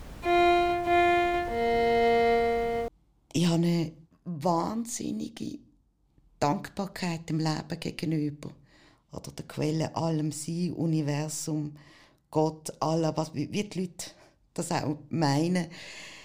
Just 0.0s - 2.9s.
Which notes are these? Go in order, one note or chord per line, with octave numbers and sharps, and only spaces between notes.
F4
F4
A#3